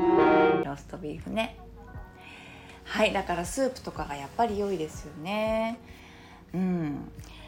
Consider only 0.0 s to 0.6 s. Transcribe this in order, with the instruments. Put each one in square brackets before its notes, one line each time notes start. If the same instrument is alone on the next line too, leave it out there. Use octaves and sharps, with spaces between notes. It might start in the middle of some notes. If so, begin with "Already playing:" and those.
Already playing: [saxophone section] F#3 [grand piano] E4 F4
[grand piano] G4
[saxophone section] D#3 [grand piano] F#4